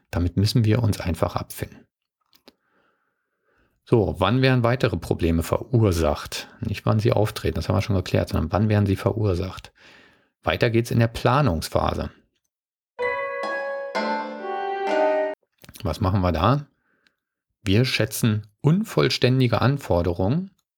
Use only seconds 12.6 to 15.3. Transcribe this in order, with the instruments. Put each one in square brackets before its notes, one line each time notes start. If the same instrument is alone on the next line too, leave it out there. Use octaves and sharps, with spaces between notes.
[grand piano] B4 B6 [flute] C#5
[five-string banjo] G#5
A3 D4 C5
[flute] F#4 [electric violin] G4
[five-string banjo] D4 D#4 F#5 [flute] D#5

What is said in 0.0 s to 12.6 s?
Damit müssen wir uns einfach abfinden. So, wann werden weitere Probleme verursacht? Nicht wann sie auftreten, das haben wir schon geklärt, sondern wann werden sie verursacht? Weiter geht's in der Planungsphase.